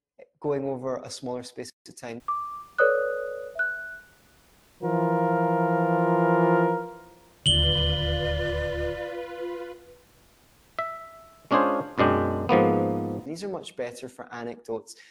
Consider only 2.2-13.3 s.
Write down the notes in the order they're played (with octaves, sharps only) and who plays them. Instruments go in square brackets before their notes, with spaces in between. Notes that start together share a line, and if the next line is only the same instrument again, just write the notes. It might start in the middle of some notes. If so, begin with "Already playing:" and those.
[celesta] D6
A4 B4 C#5 D5 D#6 F#6
E5 F#6
[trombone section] E3 F3 F4 A#4
[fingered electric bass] D1 D#2 D3 [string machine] F4 B4 [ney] D5 [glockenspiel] F#7 G7
[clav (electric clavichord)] E5
G#3 C#4 D4 F4 G#4 C5
B1 F#2 G#3 D4 G5
G#2 F3 A#3 B3